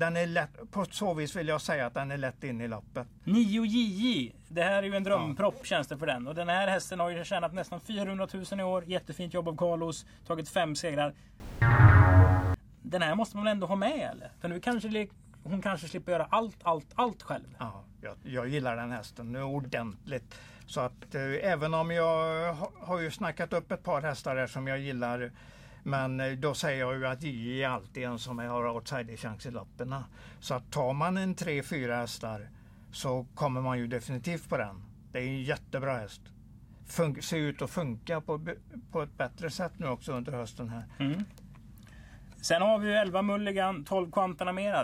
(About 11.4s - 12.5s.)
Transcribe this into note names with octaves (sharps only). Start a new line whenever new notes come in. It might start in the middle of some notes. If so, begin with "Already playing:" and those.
A#2
B2
G#2
F#2